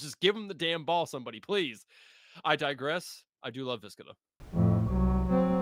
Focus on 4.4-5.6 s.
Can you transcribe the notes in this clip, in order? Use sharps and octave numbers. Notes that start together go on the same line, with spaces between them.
F2 A2
C2 F#3
F#3 C4